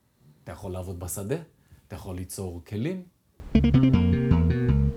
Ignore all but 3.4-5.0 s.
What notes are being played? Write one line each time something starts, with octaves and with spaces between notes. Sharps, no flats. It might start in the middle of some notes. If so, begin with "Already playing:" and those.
C#2 A3
A#3
C3 B3
C4
F2 A#3
C3
E2
B2
C#2